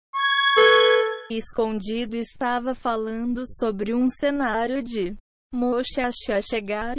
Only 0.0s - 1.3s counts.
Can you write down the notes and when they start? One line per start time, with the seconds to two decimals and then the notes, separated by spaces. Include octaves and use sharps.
0.15 C#6 G#6
0.57 A4 B4